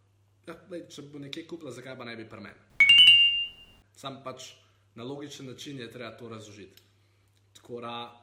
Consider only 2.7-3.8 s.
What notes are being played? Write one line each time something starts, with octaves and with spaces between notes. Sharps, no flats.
C#7
F7
F#7
F7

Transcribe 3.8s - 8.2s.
Sam pač na logičen način je treba to razložiti. Tako da,